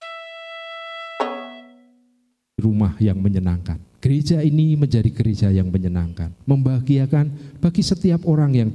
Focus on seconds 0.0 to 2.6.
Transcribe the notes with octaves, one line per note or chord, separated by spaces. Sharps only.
E5
B3 C#5 D#5